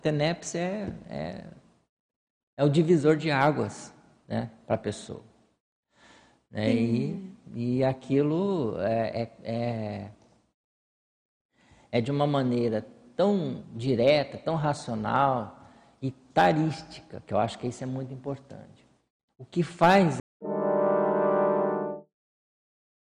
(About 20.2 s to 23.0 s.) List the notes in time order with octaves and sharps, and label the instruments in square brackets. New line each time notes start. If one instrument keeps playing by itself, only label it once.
[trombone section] D#3 G3 G#3 D4 F#4 A4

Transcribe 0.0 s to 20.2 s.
TENEPS é, é, é o divisor de águas né, para a pessoa. Né? E, e aquilo é, é, é, é de uma maneira tão direta, tão racional e tarística, que eu acho que isso é muito importante. O que faz